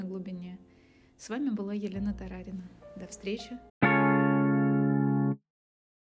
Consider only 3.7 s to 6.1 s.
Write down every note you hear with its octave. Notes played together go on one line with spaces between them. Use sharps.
C#3 G#3 C#4 F4 A4 C#5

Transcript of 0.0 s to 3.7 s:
глубине. С вами была Елена Тарарина. До встречи